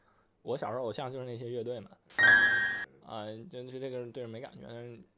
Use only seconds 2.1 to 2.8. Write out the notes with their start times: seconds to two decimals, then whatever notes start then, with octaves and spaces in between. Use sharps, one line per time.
2.19 A#6
2.23 G6
2.27 G#6